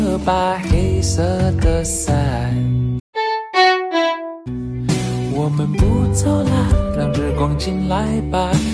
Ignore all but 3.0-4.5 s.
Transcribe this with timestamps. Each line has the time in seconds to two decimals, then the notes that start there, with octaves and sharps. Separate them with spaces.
3.15 A4
3.55 F#4
3.93 E4